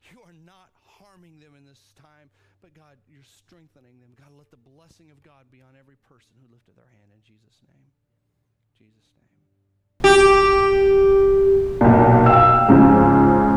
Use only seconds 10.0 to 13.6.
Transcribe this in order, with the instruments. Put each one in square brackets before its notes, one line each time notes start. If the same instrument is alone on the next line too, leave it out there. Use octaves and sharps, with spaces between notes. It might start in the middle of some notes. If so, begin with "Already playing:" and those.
[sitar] G4
[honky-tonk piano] B1 A#2
F5 G5 E6
G#2 C#3 F3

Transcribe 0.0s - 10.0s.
you are not harming them in this time, but God, you're strengthening them. God, let the blessing of God be on every person who lifted their hand in Jesus' name. Jesus' name.